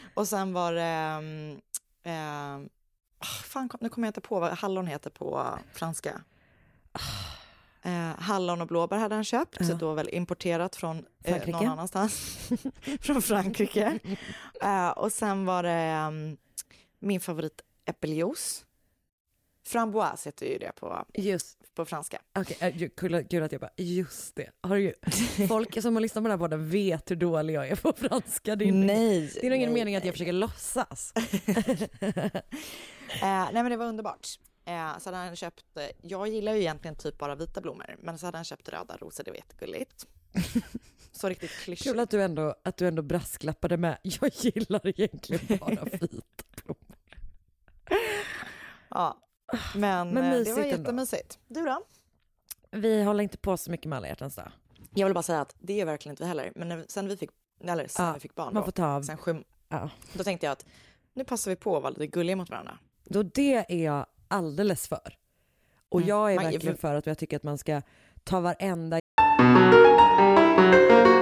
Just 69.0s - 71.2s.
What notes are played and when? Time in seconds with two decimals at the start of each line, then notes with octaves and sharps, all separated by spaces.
69.18 A5
69.39 B2
69.55 F#3
69.72 A#4
69.85 G#5
69.98 A#5
70.18 G3
70.36 E4
70.58 F#3
70.72 C5
70.90 A#3
71.05 F#4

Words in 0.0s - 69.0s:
Och sen var det, ehm, ehm, ah, fan, nu kommer jag inte på vad hallon heter på franska. Eh, hallon och blåbär hade han köpt, så det var väl importerat från eh, någon annanstans. från Frankrike. Eh, och sen var det ehm, min favorit äppeljuice. Framboise heter ju det på, Just, på franska. okej, okay, kul, kul att jag bara, just det. Har du, folk som har lyssnat på den här podden vet hur dålig jag är på franska. Det är, Nej, det är nog ingen mening att jag försöker låtsas. Eh, nej men det var underbart. Eh, så hade han köpt, eh, jag gillar ju egentligen typ bara vita blommor, men så hade han köpt röda rosor, det var jättegulligt. så riktigt klyschigt. Kul att du ändå, att du ändå brasklappade med, jag gillar egentligen bara vita blommor. Ja, men, Men eh, det var ändå. jättemysigt. Du då? Vi håller inte på så mycket med alla hjärtans dag. Jag vill bara säga att det gör verkligen inte vi heller, men när, sen vi fick, eller sen Ja, vi fick barn man då, får ta av. sen sju, Ja. då tänkte jag att nu passar vi på att vara lite gulliga mot varandra. Då det är jag alldeles för. Och jag är Mm. Man- verkligen för att jag tycker att man ska ta varenda